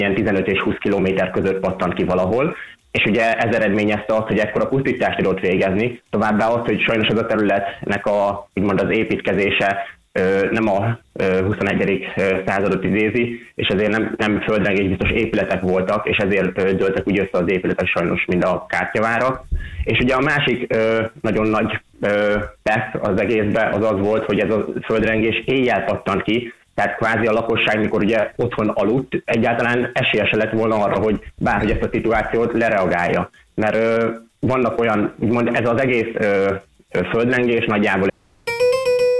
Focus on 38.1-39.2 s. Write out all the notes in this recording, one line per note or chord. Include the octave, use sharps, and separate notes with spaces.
A#4
B4
C5
B4
B4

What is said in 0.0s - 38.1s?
ilyen 15 és 20 kilométer között pattant ki valahol, és ugye ez eredményezte azt, hogy ekkora pusztítást tudott végezni, továbbá azt, hogy sajnos ez a területnek a, úgymond az építkezése nem a ö, 21. századot idézi, és ezért nem, nem földrengés biztos épületek voltak, és ezért dőltek úgy össze az épületek sajnos, mint a kártyavárak. És ugye a másik nagyon nagy tesz az egészben az az volt, hogy ez a földrengés éjjel pattant ki, tehát kvázi a lakosság, mikor ugye otthon aludt, egyáltalán esélye se lett volna arra, hogy bárhogy ezt a szituációt lereagálja. Mert vannak olyan, úgymond ez az egész ö, földrengés nagyjából